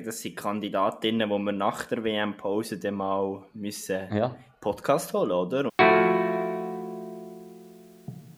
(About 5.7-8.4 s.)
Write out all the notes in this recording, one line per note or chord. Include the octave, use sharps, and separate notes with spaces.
F3 A3 E4 F#4